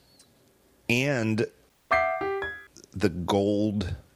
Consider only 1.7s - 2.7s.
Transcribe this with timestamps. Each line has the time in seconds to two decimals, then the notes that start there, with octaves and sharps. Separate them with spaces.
1.91 E5 F#5 D6 G6 B6 C7
2.21 G4
2.42 G#6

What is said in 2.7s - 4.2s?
the gold